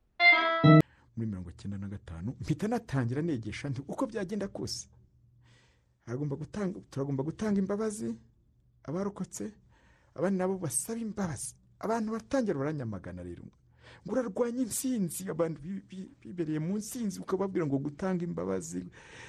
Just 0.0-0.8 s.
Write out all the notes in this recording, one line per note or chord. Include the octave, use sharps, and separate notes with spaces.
F5
E4
D#3 E5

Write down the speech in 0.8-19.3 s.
muri mirongo icyenda na gatanu mpita natangira nigisha nti uko byagenda kose? Turagomba gutanga imbabazi abarokotse abandi nabo basaba imbabazi. Abantu batangira baranyamagana rero. Ngo urarwanya intsinzi abantu bi- bi- bibereye mu ntsinzi ukababwira ngo gutanga imbabazi.